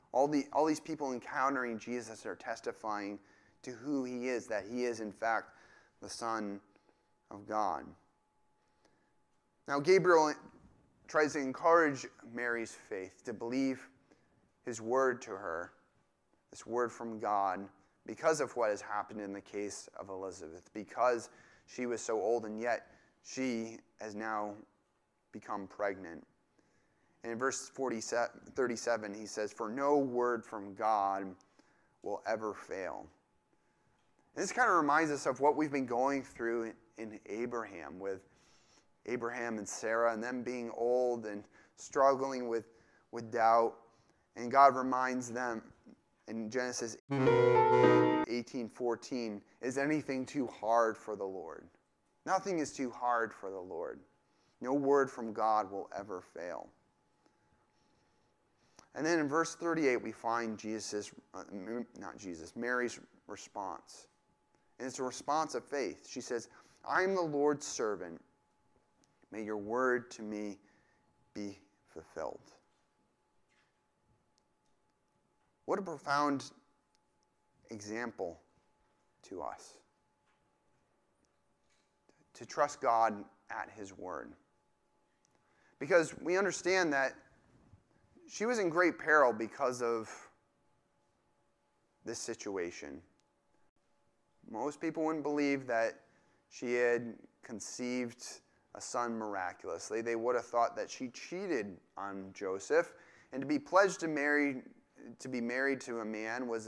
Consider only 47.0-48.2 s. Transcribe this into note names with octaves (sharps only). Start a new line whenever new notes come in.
C#3
C3
B2 A#4
A4
B2
D#4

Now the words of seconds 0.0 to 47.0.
all, the, all these people encountering Jesus are testifying to who he is, that he is, in fact, the Son of God. Now, Gabriel tries to encourage Mary's faith to believe his word to her, this word from God, because of what has happened in the case of Elizabeth, because she was so old and yet she has now become pregnant. And in verse 37, he says, For no word from God will ever fail. And this kind of reminds us of what we've been going through in Abraham, with Abraham and Sarah, and them being old and struggling with, with doubt. And God reminds them in Genesis